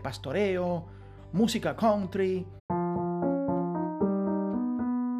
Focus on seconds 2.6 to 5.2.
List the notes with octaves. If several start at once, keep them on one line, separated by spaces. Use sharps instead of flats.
F3
F3
C#4
F3
D#4
G3
D#4
B3
B3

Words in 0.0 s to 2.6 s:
pastoreo, música country,